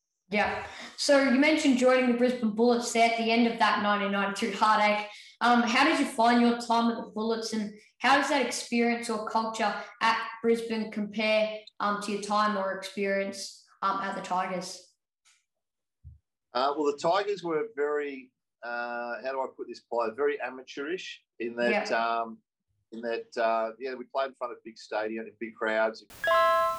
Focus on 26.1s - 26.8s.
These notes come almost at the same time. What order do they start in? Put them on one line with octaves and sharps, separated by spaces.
G#6 E5 C6 E6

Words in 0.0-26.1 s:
Yeah. So you mentioned joining the Brisbane Bullets there at the end of that 1992 heartache. Um, how did you find your time at the Bullets, and how does that experience or culture at Brisbane compare um, to your time or experience um, at the Tigers? Uh, well, the Tigers were very uh, how do I put this play? Very amateurish in that um, in that uh, yeah we played in front of big stadium, in big crowds, in